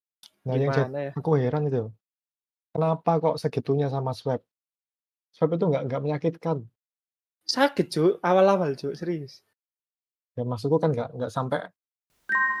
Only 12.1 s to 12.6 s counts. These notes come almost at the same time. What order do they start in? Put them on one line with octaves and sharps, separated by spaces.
G6 A#6 C6